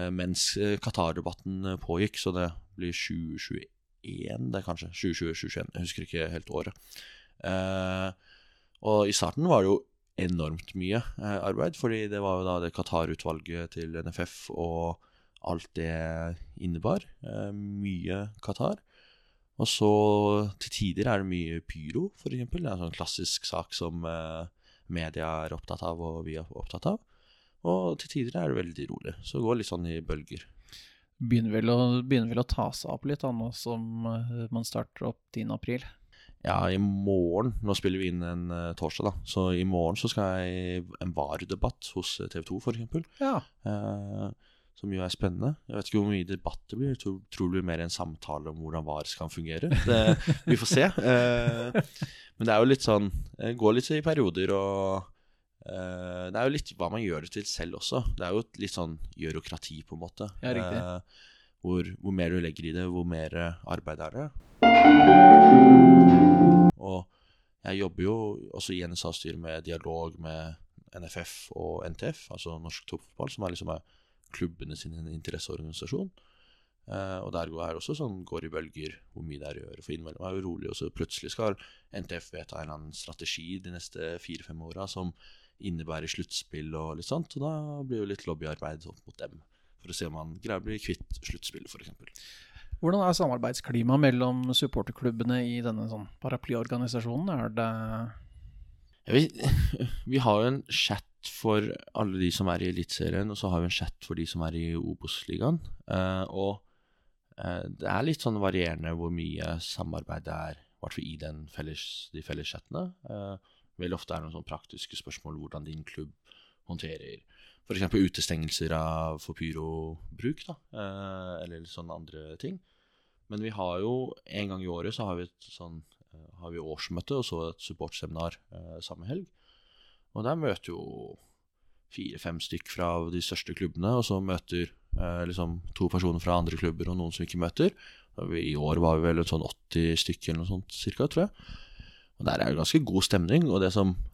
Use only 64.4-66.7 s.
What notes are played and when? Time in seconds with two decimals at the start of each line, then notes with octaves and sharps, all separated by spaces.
64.62 A#3 F5
64.84 D3 F#5
65.00 F#5
65.07 F#3 G5
65.29 A3
65.51 C3
65.74 F3
65.96 F#2
66.19 D3
66.41 F3